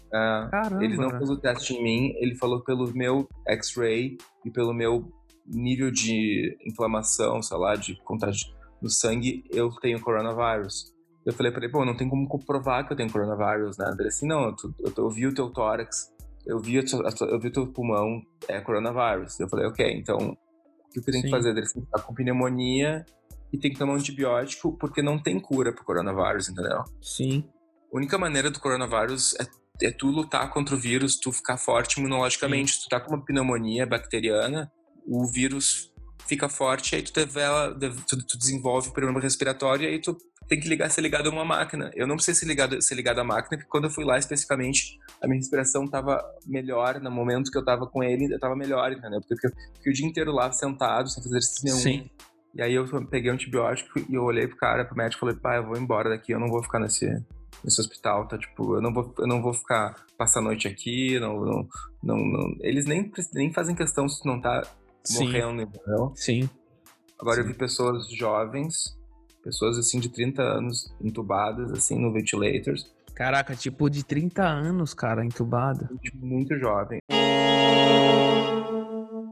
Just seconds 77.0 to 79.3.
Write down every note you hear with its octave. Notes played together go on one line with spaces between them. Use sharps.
C#3 A3 G#4 A#4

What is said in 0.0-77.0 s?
É. Caramba. Ele não fez o teste em mim, ele falou pelo meu X-ray e pelo meu nível de inflamação, sei lá, de contágio no sangue, eu tenho coronavírus. Eu falei pra ele, pô, não tem como comprovar que eu tenho coronavírus, né? Ele assim, não, eu, tô- eu, tô- eu vi o teu tórax, eu vi, a tua- eu vi o teu pulmão, é coronavírus. Eu falei, ok, então, o que eu tenho Sim. que fazer? Ele assim, tá com pneumonia e tem que tomar um antibiótico porque não tem cura pro coronavírus, entendeu? Sim. A única maneira do coronavírus é, é tu lutar contra o vírus, tu ficar forte imunologicamente. Se tu tá com uma pneumonia bacteriana, o vírus fica forte, aí tu, devela, de- tu, tu desenvolve o problema respiratório e aí tu tem que ligar, ser ligado a uma máquina. Eu não precisei ser ligado, ser ligado à máquina, porque quando eu fui lá especificamente, a minha respiração tava melhor, no momento que eu tava com ele, eu tava melhor, entendeu? Porque eu fiquei o dia inteiro lá sentado, sem fazer exercício nenhum. Sim. E aí eu peguei um antibiótico e eu olhei pro cara, pro médico, e falei, pai, eu vou embora daqui, eu não vou ficar nesse, nesse hospital, tá? Tipo, eu não vou, eu não vou ficar, passar a noite aqui, não, não, não, não- Eles nem, nem fazem questão se tu não tá Sim. morrendo, entendeu? Sim. Agora eu Sim. vi pessoas jovens, pessoas assim de 30 anos, entubadas, assim, no ventilators, Caraca, tipo de 30 anos, cara, entubado. gente muito jovem.